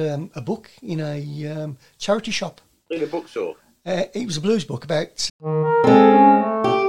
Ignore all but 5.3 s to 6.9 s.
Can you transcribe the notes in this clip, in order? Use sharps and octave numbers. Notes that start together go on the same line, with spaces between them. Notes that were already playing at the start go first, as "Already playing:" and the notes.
D#3
A#4
G#3 C4 A4
C#4
A3
G4